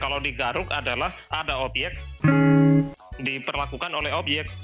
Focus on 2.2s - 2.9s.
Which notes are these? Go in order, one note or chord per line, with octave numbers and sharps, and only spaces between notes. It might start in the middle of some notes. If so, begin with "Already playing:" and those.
D#3 C#4 G#4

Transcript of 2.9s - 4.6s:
diperlakukan oleh objek.